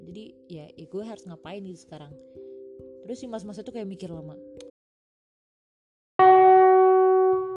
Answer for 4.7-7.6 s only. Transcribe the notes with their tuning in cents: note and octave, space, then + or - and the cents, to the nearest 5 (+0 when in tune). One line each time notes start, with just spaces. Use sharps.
F#4 +25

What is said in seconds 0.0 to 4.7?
Jadi ya, ya gue harus ngapain gitu sekarang. Terus si mas-mas itu kayak mikir lama